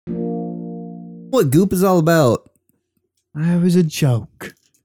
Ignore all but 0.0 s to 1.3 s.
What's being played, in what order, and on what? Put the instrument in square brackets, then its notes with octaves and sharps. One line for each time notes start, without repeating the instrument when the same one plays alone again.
[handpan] F3 A#3 D4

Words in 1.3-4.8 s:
what goop is all about. That was a joke.